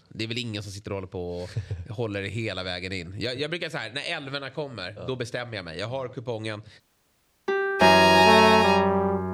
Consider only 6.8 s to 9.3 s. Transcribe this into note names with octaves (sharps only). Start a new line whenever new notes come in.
G4
F#2 E3 G#5 A#5
A3
G3